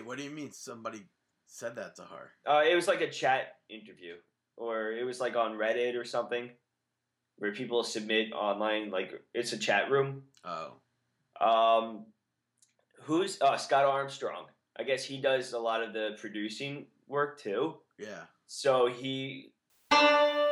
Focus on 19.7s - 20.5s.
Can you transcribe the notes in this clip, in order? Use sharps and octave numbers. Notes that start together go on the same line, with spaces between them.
D4 D5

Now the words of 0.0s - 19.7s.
what do you mean somebody said that to her? Uh, it was like a chat interview, or it was like on Reddit or something, where people submit online. Like it's a chat room. Oh, Um, who's uh, Scott Armstrong? I guess he does a lot of the producing work too. yeah. So he